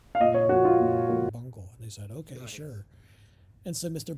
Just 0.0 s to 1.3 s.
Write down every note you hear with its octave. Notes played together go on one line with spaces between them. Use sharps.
F5
A#2 D#5
C#5
F3 A#3 F#4
F4
A#2
F3 A#3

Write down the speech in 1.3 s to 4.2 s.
Bungle." And they said, "Okay, Nice. sure." And so Mr.